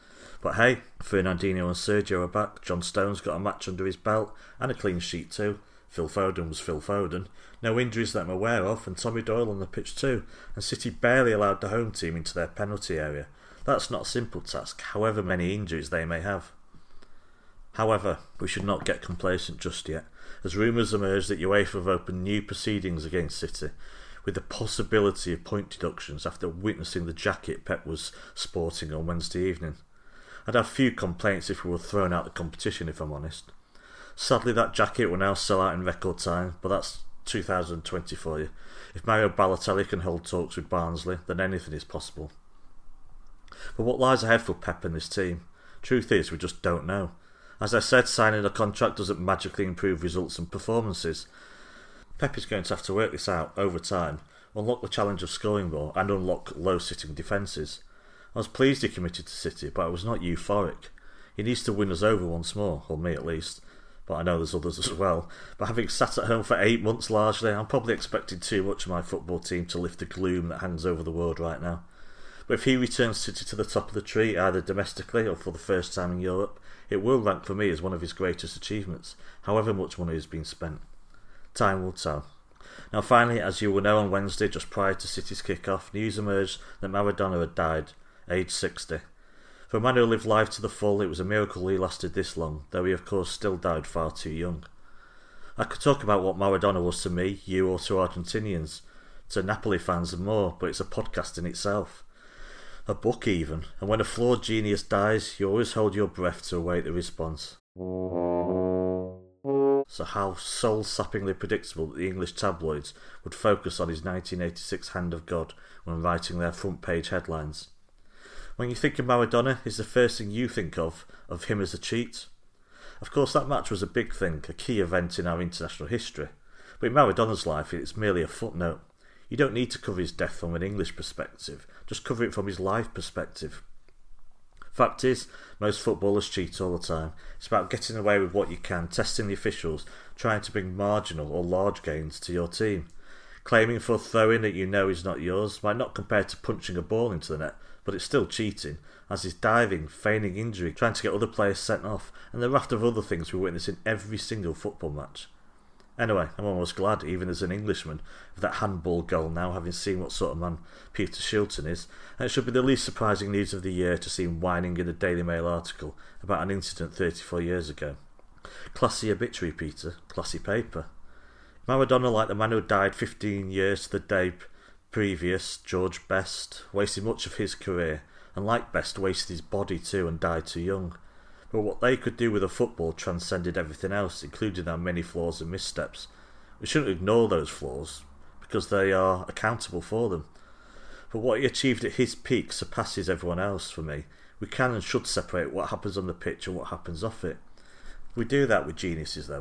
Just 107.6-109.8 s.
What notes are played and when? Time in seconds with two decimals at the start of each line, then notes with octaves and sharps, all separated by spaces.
107.77 F#2
108.10 F2
108.44 F#2
109.46 C#3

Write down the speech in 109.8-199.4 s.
So, how soul sappingly predictable that the English tabloids would focus on his 1986 Hand of God when writing their front page headlines. When you think of Maradona, is the first thing you think of of him as a cheat? Of course, that match was a big thing, a key event in our international history. But in Maradona's life, it's merely a footnote. You don't need to cover his death from an English perspective, just cover it from his life perspective. Fact is, most footballers cheat all the time. It's about getting away with what you can, testing the officials, trying to bring marginal or large gains to your team. Claiming for a throw in that you know is not yours might not compare to punching a ball into the net, but it's still cheating, as is diving, feigning injury, trying to get other players sent off, and the raft of other things we witness in every single football match. Anyway, I'm almost glad, even as an Englishman, of that handball goal now, having seen what sort of man Peter Shilton is, and it should be the least surprising news of the year to see him whining in a Daily Mail article about an incident 34 years ago. Classy obituary, Peter. Classy paper. Maradona, like the man who died 15 years to the day previous, George Best, wasted much of his career, and like Best, wasted his body too and died too young. But what they could do with a football transcended everything else, including their many flaws and missteps. We shouldn't ignore those flaws, because they are accountable for them. But what he achieved at his peak surpasses everyone else for me. We can and should separate what happens on the pitch and what happens off it. We do that with geniuses, though.